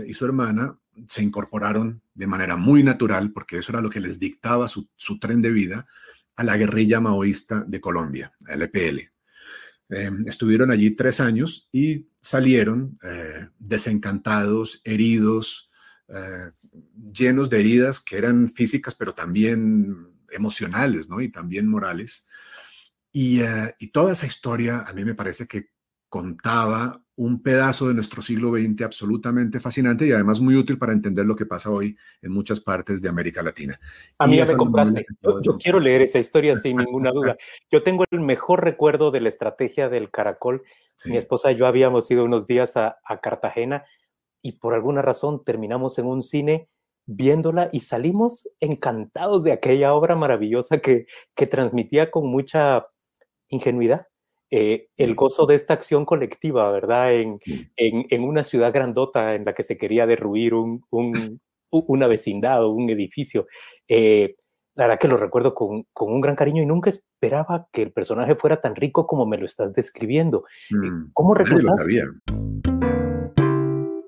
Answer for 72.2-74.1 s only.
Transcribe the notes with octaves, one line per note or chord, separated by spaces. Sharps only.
G#1
E2 C4
D3 A#3 B4
C#3 E4 G4 C6